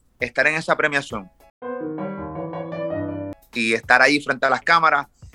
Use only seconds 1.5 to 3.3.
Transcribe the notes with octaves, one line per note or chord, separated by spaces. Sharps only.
B3 C5
D#3
G3 C#5
D#2
E3 C#5
E3 C#5
E3 D5
G2 D#5
D5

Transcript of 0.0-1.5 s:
estar en esa premiación